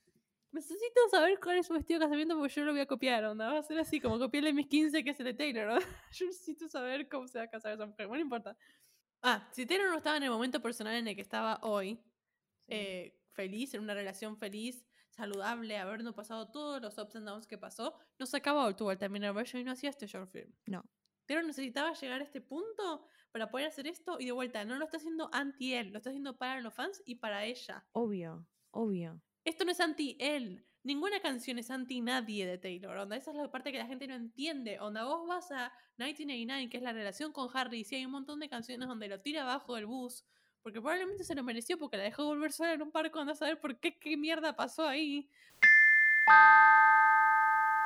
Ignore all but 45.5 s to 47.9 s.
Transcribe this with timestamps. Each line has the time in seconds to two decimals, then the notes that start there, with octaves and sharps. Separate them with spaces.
45.63 A6 C7
46.28 A5 D#6 G6